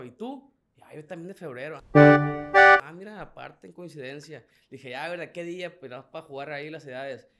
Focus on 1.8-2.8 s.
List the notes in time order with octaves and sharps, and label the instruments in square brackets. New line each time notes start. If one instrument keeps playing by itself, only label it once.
[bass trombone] D3 [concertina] G4 D5 F#5
[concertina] G4 D5 F#5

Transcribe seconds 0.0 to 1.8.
¿Y tú? Ah, yo también de febrero.